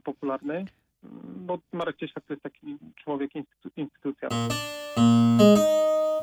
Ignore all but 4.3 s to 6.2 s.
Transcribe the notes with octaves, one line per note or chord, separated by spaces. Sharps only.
A#2
D4
A#2
G#3
D#4